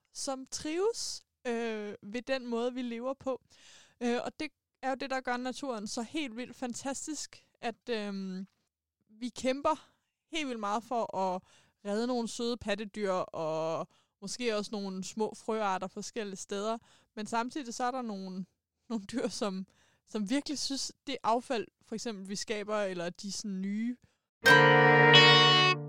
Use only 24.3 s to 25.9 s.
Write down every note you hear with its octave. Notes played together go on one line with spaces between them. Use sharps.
D3 A#3 A#4 C5 F#5 B5
F#4